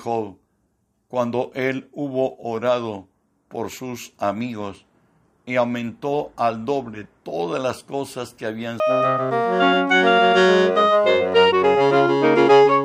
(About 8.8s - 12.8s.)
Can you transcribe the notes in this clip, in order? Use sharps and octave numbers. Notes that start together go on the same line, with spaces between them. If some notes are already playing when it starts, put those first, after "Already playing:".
Already playing: D#5
C3
C3
C3
A#3
F#3
C#4 F5
C#4
F#3 F#5
A#3 F5
F#3
F#3
G#3
F#2
G#3 D#5
G#3
F#2 C5
F#2
F#2 A#4
F#2 F#4
C#3 G#4
C#3
C#3 F4
C#3
A#3 D#4
C#3 F4
C#3 G#4
C#3
C#5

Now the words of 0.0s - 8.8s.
Job, cuando él hubo orado por sus amigos y aumentó al doble todas las cosas que habían